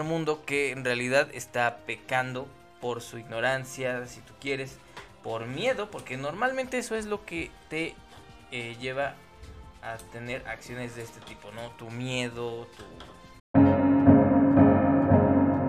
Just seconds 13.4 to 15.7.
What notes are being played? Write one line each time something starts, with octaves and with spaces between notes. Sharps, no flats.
G#1 F#2 C#3 G#3
G#1 F#2 C#3 G#3
G#1 F#2 C#3 G#3
G#1 F#2 C#3 G#3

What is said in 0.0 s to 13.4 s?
mundo que en realidad está pecando por su ignorancia, si tú quieres, por miedo, porque normalmente eso es lo que te eh, lleva a tener acciones de este tipo, ¿no? Tu miedo, tu...